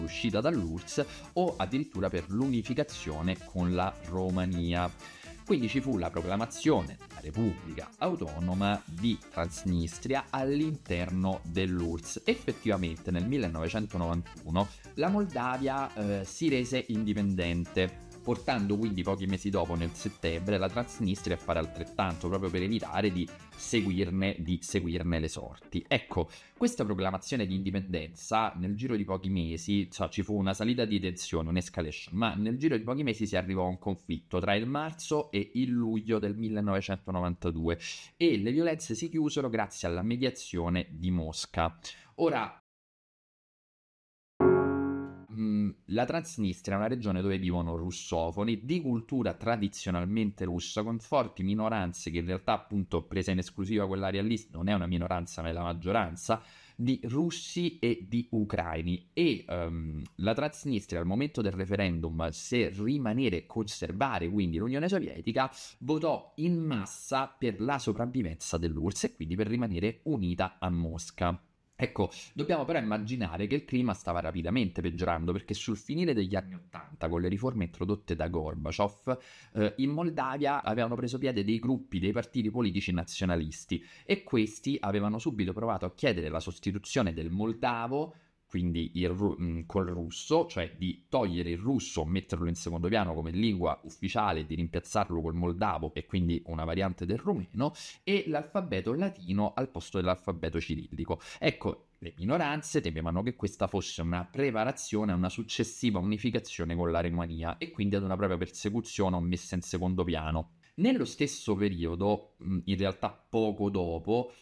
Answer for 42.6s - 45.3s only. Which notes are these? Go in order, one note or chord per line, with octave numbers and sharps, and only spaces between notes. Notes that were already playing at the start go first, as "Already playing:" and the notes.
F#2 C#3